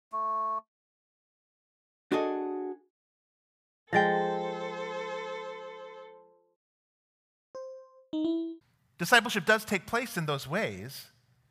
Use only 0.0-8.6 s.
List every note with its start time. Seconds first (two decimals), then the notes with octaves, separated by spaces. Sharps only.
0.12 A3
2.12 D4 F#4 G#4 A4 D#5
3.93 F3 G#3 A4 C5 G5 A6 A#6
7.55 C5
8.13 D#4
8.25 E4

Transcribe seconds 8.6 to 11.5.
Discipleship does take place in those ways.